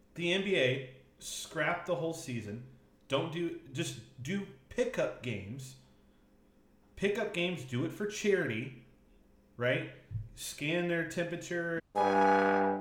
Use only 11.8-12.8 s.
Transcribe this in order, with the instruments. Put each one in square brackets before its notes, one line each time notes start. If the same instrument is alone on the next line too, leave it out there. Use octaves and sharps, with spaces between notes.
[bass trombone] G2 [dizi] G#5